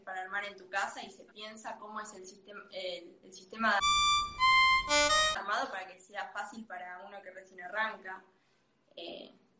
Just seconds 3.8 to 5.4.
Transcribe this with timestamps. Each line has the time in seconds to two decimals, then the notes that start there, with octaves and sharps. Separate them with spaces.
3.82 D6
4.41 C6
4.90 D4
5.09 D#5